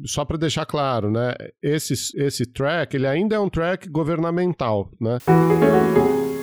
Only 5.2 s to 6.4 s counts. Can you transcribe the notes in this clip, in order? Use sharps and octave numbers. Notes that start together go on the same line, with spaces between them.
E3 F#4
G#4
A3 C#4
F#4
C3 G#4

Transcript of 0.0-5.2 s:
Só para deixar claro, né, esse, esse track, ele ainda é um track governamental, né?